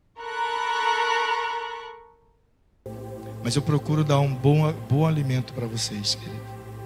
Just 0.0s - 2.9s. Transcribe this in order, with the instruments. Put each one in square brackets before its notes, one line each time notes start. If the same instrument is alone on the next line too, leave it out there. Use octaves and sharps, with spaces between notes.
[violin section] A4 A#4 A#5 B5 C#6 F#6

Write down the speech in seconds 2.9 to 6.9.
mas eu procuro dar um bom, bom alimento para vocês, querido,